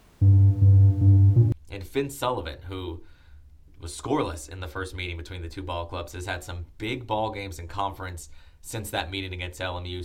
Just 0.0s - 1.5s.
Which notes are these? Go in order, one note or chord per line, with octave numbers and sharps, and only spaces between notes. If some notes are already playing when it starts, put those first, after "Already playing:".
G2
G2
G2
A#2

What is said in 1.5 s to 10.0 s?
And Finn Sullivan, who was scoreless in the first meeting between the two ball clubs, has had some big ball games in conference since that meeting against LMU.